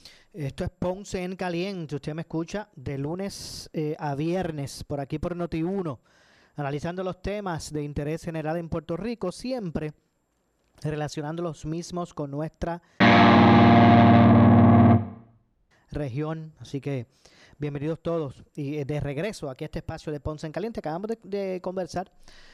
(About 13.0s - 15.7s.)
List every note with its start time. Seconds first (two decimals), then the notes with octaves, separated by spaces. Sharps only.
13.01 G2 A#2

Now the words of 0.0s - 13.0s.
Esto es Ponce en Caliente. Usted me escucha de lunes eh, a viernes por aquí por Noti1, analizando los temas de interés general en Puerto Rico, siempre relacionando los mismos con nuestra